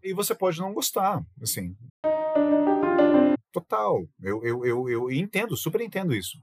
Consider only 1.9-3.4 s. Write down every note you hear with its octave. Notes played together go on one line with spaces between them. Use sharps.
D#4
D4
D#4
G4
F4
D4
C4